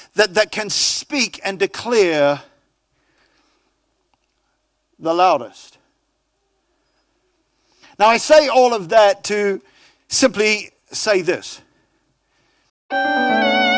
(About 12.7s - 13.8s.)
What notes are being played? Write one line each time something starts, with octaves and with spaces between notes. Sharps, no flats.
C#4 G5
D4
B3
A3
C#4 F#5